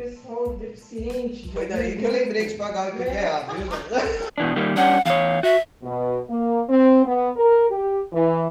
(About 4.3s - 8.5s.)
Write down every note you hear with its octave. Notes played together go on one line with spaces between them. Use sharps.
B2 E3 D4
D#3 G3 A#3
G3 C#4 D4 F#5
E2 C#5 F5
F#4 E5
B2
A#3
C4
B3
A#4
G4
E3